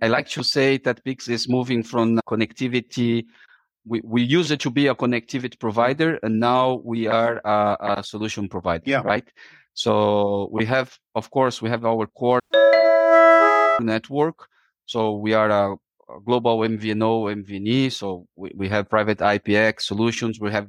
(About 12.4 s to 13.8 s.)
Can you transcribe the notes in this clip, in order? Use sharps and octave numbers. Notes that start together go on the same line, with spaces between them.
E4 C#5
E5
E4
E5
G#4